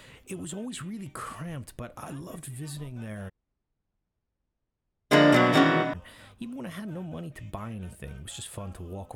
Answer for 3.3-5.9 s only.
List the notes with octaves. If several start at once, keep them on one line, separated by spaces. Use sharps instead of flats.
D3 F3 G#3 A#3 D4
B2 F#3 B3
D#3 E3 G#3 B3 C#4 F#4